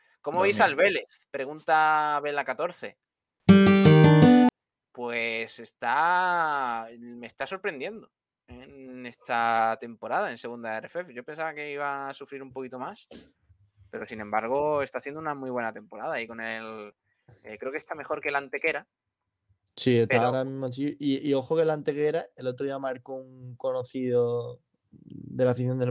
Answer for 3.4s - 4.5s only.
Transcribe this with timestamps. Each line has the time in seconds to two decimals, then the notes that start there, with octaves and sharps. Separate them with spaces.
3.49 G3
3.66 G4
3.85 D#3
4.04 D4
4.22 B3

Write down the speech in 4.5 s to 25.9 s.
Pues está. Me está sorprendiendo en esta temporada, en segunda RFF. Yo pensaba que iba a sufrir un poquito más, pero sin embargo está haciendo una muy buena temporada y con el. Eh, creo que está mejor que el Antequera. Sí, está ahora mismo. Y, ojo que el Antequera, el otro día marcó un conocido de la afición del